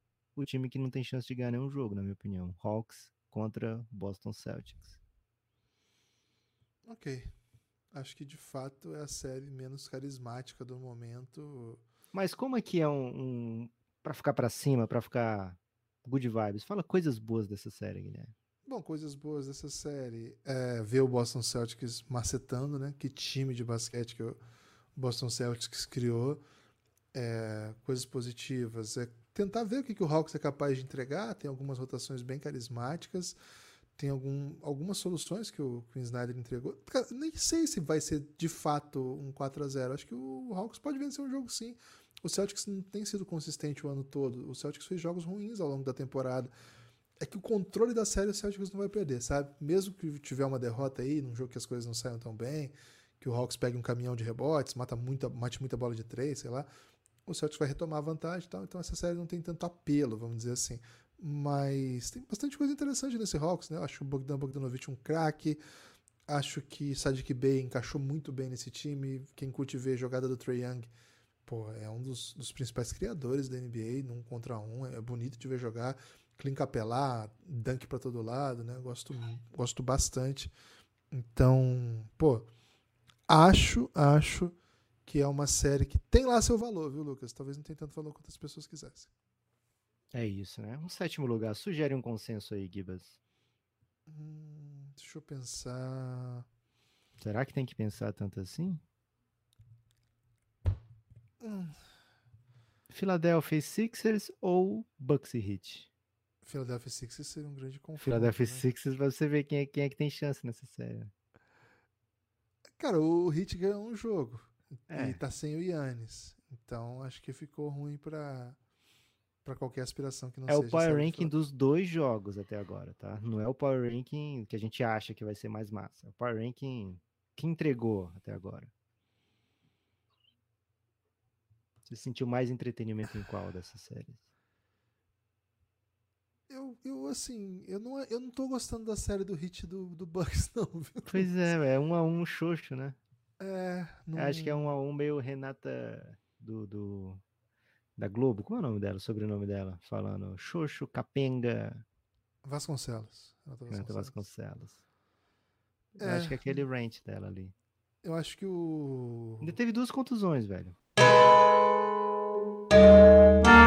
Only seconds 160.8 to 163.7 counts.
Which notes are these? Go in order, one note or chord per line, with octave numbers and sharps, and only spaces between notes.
G#3 A4 B4
D#2 G3 G#3 A4
D2 A#3 A4 A6